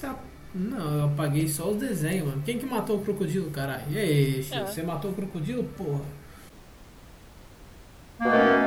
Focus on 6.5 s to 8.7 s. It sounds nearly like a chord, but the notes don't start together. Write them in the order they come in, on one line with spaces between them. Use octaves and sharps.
A#3 B2 A3 D#3 C#4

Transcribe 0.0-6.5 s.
Você ap- Não, eu apaguei só os desenhos, mano. Quem que matou o crocodilo, caralho? E aí, Chico, É. você matou o crocodilo, porra?